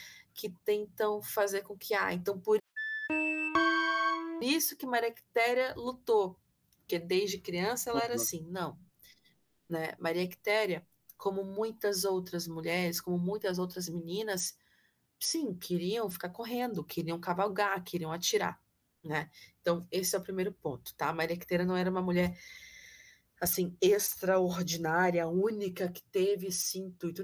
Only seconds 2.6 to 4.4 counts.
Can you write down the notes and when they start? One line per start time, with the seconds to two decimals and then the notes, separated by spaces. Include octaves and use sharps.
2.77 A6
3.10 D#4 E7
3.55 E4 C#6 G6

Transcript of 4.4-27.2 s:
isso que Maria Quitéria lutou, porque desde criança ela era uhum. assim. Não. Né? Maria Quitéria, como muitas outras mulheres, como muitas outras meninas, sim, queriam ficar correndo, queriam cavalgar, queriam atirar, né? Então, esse é o primeiro ponto, tá? Maria Quitéria não era uma mulher, assim, extraordinária, única, que teve esse intuito,